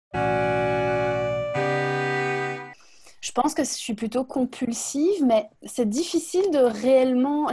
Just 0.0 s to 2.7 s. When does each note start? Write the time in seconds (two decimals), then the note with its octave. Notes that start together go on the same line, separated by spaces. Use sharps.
0.14 B1 A2 E3 C#4 F#4 D5
1.55 C#3 B3 D#4 G4